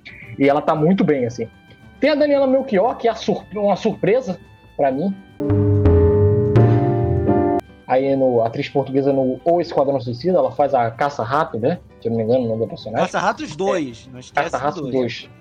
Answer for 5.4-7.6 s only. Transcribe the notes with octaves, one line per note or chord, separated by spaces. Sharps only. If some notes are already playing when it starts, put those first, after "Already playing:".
Already playing: D3 G#3 D4 G#4
G#2
G2
F2 D3 G#3 D4 G#4
G2
A#2
A#2 G3 D4 F4
C3
F2
G2 G3 D4 F4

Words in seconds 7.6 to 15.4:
aí no atriz portuguesa no O Esquadrão Suicida, ela faz a Caça-Rato, né? Se eu não me engano, o nome da personagem. Caça-Ratos 2, é. não esquece Caça-Rato 2.